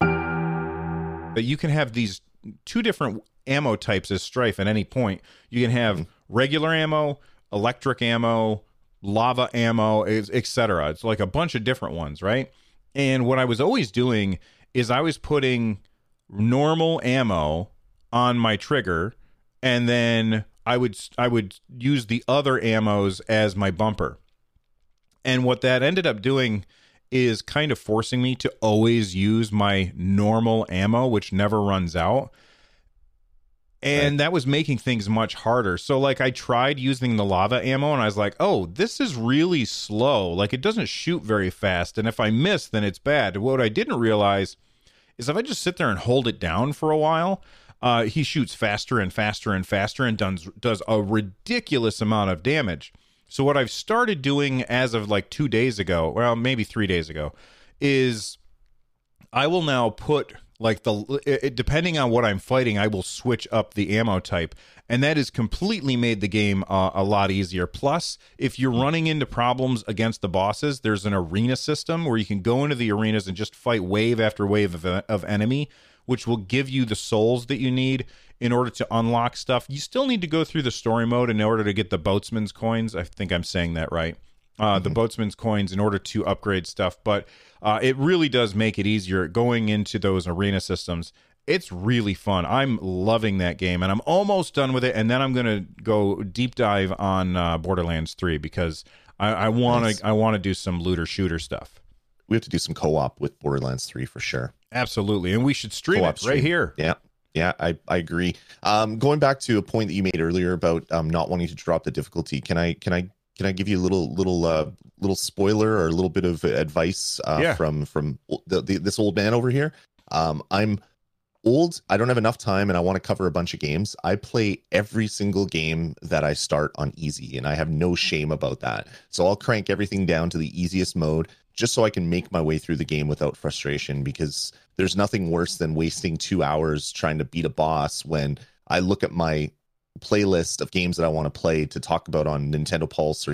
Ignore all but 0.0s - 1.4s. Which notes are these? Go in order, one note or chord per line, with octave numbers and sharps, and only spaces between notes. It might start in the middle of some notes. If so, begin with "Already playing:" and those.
E2 G4 F6 D7